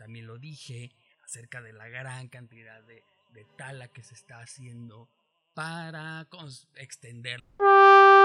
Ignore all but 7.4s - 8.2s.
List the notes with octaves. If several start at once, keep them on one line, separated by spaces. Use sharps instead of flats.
G4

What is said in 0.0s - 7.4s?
también lo dije, acerca de la gran cantidad de, tala que se está haciendo para extender